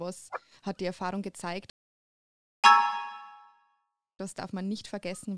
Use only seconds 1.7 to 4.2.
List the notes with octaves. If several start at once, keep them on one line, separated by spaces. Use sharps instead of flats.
G#5 A#5 C#6 E6 G#6 A6